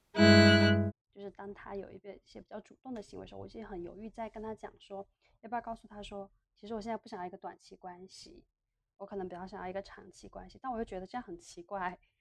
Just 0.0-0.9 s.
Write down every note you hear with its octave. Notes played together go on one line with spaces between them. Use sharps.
G2 G#3 E4 F#6